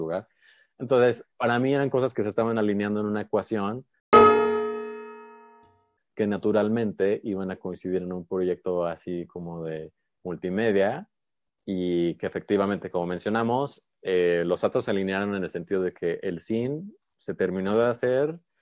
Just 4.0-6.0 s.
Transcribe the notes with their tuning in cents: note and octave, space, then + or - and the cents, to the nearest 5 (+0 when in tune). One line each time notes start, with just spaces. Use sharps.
A#3 +0 G#4 +45 D#6 +35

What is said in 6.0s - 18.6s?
que naturalmente iban a coincidir en un proyecto así como de multimedia y que efectivamente, como mencionamos, eh, los datos se alinearon en el sentido de que el CIN se terminó de hacer